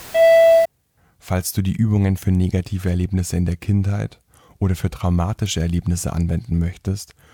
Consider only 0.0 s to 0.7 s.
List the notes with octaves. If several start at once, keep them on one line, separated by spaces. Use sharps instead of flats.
E5